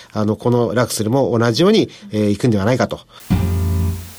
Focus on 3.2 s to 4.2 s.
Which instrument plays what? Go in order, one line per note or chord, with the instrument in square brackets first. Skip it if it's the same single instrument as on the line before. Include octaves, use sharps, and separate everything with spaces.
[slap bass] A1 F2 F3 G3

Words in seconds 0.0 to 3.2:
あの、このラクスルも同じように、えー、行くんではないかと、